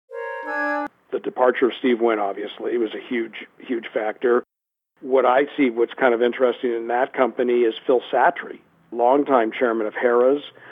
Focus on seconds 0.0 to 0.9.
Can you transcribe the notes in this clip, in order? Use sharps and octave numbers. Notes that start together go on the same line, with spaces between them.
A#4 C5 C#5
D4 G#5 E6 G#6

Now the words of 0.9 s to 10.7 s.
the departure of Steve Wynn obviously was a huge huge factor what I see, what's kind of interesting in that company is Phil Satre, longtime chairman of Harrah's